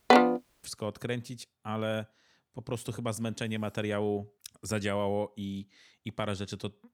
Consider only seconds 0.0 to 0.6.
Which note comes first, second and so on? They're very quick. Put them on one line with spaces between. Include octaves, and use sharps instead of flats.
B3 D4 F3